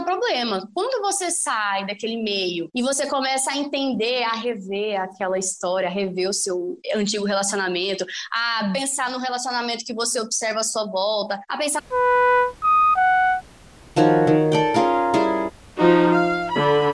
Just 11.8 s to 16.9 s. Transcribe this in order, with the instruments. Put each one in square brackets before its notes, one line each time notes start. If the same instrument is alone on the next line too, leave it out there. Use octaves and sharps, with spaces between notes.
[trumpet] B4
D#6
F#5
[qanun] D#3 F3 F#4 C#5
D#3
A4 D5 G5
C#4 F4 G#4 A#4
G3 E4 G#4
[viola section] F3 D#4 F#4
F5
D3 B5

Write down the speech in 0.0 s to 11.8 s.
problema. Quando você sai daquele meio e você começa a entender, a rever aquela história, a rever o seu antigo relacionamento, a pensar no relacionamento que você observa à sua volta, a pensar